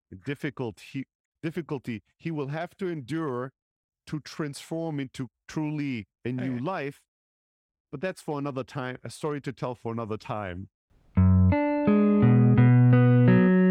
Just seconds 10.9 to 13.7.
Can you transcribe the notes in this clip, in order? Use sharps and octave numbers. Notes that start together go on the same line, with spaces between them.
F#2
D4
G#3
B2
B2
B3
F#3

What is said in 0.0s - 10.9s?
difficult he, difficulty he will have to endure to transform into truly a new okay. life. But that's for another time, a story to tell for another time.